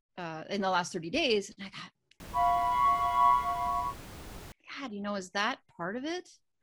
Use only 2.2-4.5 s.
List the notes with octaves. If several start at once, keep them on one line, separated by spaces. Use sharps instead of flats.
F5 B5 C#6